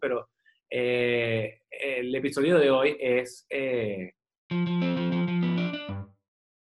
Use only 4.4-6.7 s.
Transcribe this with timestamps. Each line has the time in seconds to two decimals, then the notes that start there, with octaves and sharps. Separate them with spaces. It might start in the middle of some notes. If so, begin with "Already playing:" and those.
4.51 F3
4.67 F3
4.82 C4
4.97 F3
5.12 F3
5.28 F3
5.43 B3
5.58 D4
5.73 D4
5.89 G2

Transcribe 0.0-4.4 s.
pero eh, el episodio de hoy es eh,